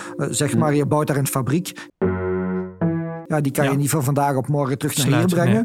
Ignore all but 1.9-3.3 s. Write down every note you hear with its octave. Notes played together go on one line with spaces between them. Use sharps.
F#2
E3